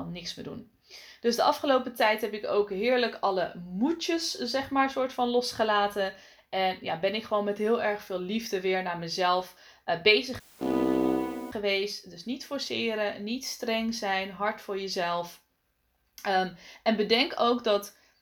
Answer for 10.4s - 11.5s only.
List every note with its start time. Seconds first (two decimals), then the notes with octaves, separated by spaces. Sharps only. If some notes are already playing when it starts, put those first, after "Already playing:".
10.61 C2 B3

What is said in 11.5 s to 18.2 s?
geweest. Dus niet forceren, niet streng zijn, hard voor jezelf. Um, en bedenk ook dat